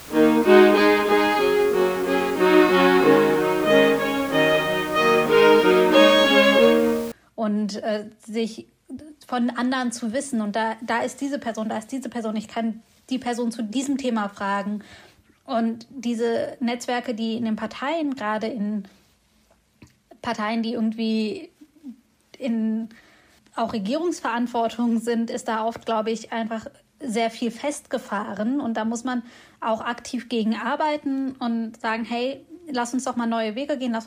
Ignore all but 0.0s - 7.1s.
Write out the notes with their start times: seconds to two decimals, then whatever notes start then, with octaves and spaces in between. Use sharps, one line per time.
0.11 D#3 A#3 D#4
0.43 G#3 D#4 F#4
0.76 G#3 D#4 G#4
1.08 G#3 D#4 G#4
1.40 F#3 C#4
1.72 F#3 A#3 C#4 F#4
2.05 F#3 C#4 G#4
2.38 F#3 D#4 F#4
2.70 F#3 C#4
3.02 D#3 G#3 C#4
3.34 F#3 D#4
3.66 D#3 G#3 C#4 D#5
3.99 G#3 C#4 C#5
4.31 D#3 F#3 C#4 D#5
4.64 F#3 D#4
4.96 D#3 F#3 A#3 D#5
5.28 G#3 D#4 A#4
5.61 F#3 A#3 D#4
5.93 G#3 D#4 C#5
6.26 G#3 C#4
6.58 D#3 A#3 D#4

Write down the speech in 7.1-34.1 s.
und äh, sich von anderen zu wissen. Und da, da ist diese Person, da ist diese Person. Ich kann die Person zu diesem Thema fragen. Und diese Netzwerke, die in den Parteien, gerade in Parteien, die irgendwie in auch Regierungsverantwortung sind, ist da oft, glaube ich, einfach sehr viel festgefahren. Und da muss man auch aktiv gegen arbeiten und sagen, hey, lass uns doch mal neue Wege gehen, lass